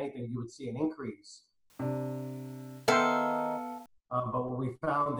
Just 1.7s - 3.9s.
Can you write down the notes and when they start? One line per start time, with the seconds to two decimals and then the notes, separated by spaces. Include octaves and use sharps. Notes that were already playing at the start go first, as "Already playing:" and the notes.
1.79 C3 D4
2.88 D#3 B3 D#4 A4 E5 F5 G5 C6